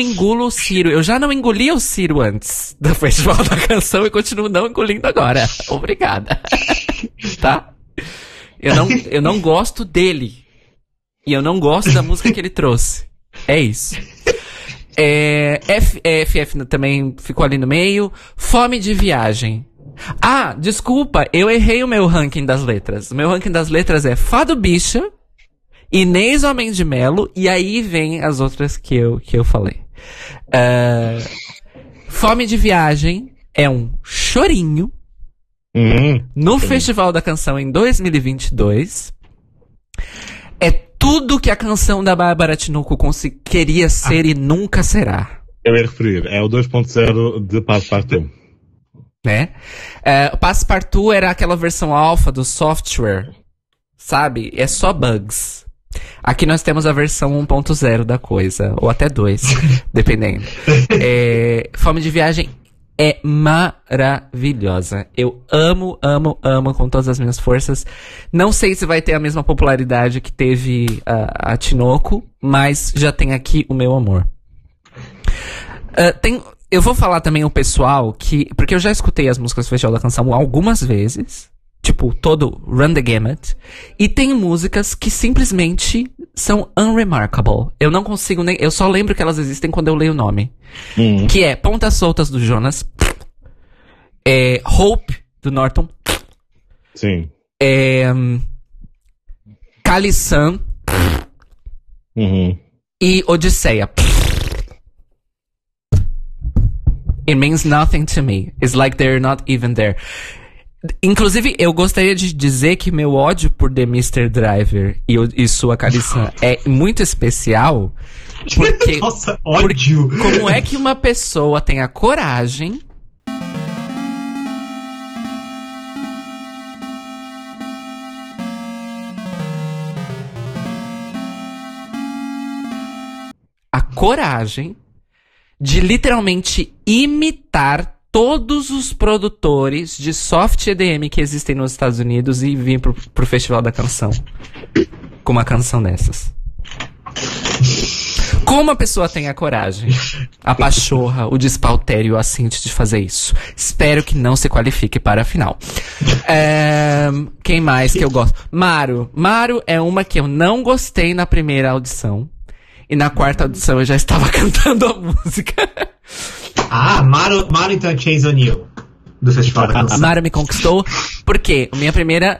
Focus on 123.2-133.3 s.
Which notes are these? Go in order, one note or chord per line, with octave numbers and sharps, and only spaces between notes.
A3 C4
F3 A3
D#3 F#3
F3 A3
F#3 A#3
C4
A#3 C#4
C#4
A3 C4
A#3
A3 C4
C#4
A3 C4
A3 C4
A3 C4
F#3 A#3
A3
F#3
F3
D#3 F#3
C#3 F3
C3
A#2
C3
F3 A3
F#3 A#3
A3 C4
A#3 C#4
A#3
A3 C4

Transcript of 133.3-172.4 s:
a coragem, de literalmente imitar todos os produtores de soft EDM que existem nos Estados Unidos e vir pro, pro Festival da Canção com uma canção dessas? Como a pessoa tem a coragem, a pachorra, o despautério, a Cinti de fazer isso? Espero que não se qualifique para a final. É, quem mais que eu gosto? Maru. Maru é uma que eu não gostei na primeira audição. E na quarta audição eu já estava cantando a música. Ah, Maru, Maru então é Chase O'Neill do Festival da Canção. Mara me conquistou, porque minha primeira,